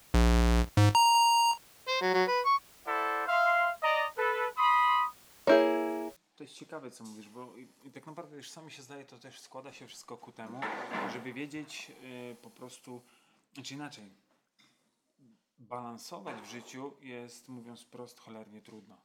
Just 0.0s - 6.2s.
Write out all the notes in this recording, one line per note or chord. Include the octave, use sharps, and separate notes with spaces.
A#1
G#2
A#5
A#5
C5
F#3
F#3
B4
C#6
E4 A4 C5 D5 E5 F#5
E5 F5 C6
D5 D#5 A#5
A4 B4
B5 C6 D#6
A#3 E4 G#4 C#5 G6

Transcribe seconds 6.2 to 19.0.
to, jest ciekawe, co mówisz, bo i, i tak naprawdę już sami się zdaje, to też składa się wszystko ku temu, żeby wiedzieć y, po prostu, znaczy inaczej, balansować w życiu jest, mówiąc prost, cholernie trudno.